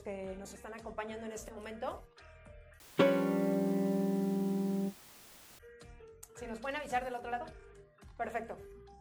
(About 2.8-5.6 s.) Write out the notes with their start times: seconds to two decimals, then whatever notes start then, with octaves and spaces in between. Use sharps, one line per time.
2.99 F3 G3 C#4 D4 B4 C#5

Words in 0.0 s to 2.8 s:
que nos están acompañando en este momento.